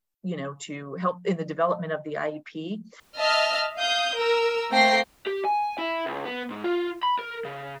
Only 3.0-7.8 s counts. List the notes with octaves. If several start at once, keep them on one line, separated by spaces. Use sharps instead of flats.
D#5 E5 A5 F6
F5 D#6 G6
A#4 E6
A3 A#3 C4 G5 A#6 C7
G4
G#5
E4
C#2
B3
G#2
F4
B5
A#4
C#3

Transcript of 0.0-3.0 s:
you know, to help in the development of the IEP,